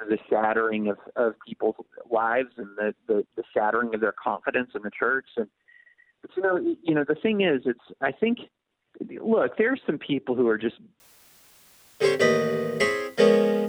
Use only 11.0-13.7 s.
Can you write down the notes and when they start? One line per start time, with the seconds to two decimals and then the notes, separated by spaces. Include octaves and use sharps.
12.01 D3 G3 C4 G4 C5 C#5
12.20 A1 D#2 B4 D5 D#5 B5
12.80 C4 E4 G#4 C#5 B5 C6
13.18 F3 G#3 A#3 B3 C#4